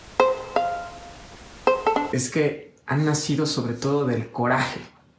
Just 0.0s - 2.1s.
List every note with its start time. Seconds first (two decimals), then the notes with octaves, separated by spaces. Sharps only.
0.20 C5
0.56 F5
1.67 C5
1.87 A4
1.96 D4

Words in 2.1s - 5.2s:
es que han nacido sobre todo del coraje.